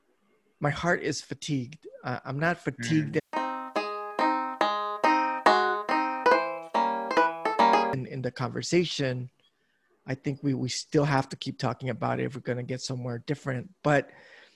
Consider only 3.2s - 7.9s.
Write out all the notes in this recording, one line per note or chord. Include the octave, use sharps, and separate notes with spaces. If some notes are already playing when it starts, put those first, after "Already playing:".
C4 D#4
G#3 G#4
C4 D#4
G#3
C4 D#4
G#3 F#4
C4 D#4
B4
E3 C5
G3 A#3 C#4
C5
E3 B4
A4
G3 A#3 C#4
G#4